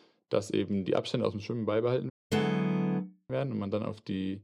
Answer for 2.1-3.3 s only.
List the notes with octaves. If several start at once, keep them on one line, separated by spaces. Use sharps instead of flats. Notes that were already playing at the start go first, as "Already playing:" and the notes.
D3 F#3 G#3 B3 E4 A4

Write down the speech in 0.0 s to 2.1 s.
dass eben die Abstände aus dem Schwimmen beibehalten